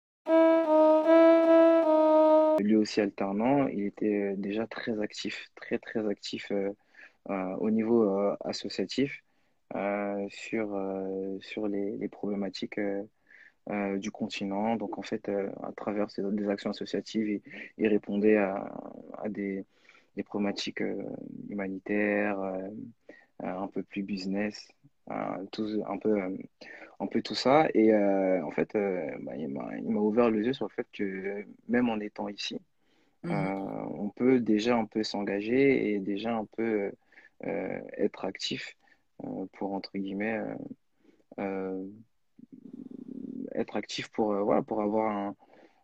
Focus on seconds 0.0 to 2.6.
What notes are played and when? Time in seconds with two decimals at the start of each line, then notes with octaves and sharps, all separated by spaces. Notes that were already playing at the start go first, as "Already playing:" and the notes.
0.28 E4
0.68 D#4
1.07 E4
1.47 E4
1.86 D#4